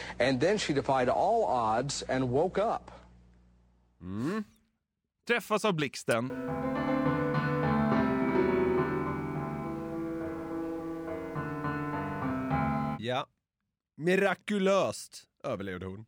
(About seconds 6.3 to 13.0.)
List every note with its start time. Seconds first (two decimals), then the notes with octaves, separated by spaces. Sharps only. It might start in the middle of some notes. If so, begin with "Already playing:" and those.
Already playing: C3 B3
6.48 D2
6.63 C4
6.75 D2 D4
6.88 C4
7.05 D3 B3
7.34 D3 B3
7.63 D2 A3
7.92 C3 G3
8.20 E2
8.28 G3
8.35 F#3
8.48 E2
8.78 D3 G3
9.06 D3
9.35 D2
9.63 E3
9.92 E3
10.21 F#2
10.50 E3
10.78 E3
11.07 F#2
11.35 D3
11.64 D3
11.93 G2
12.22 C3
12.51 D2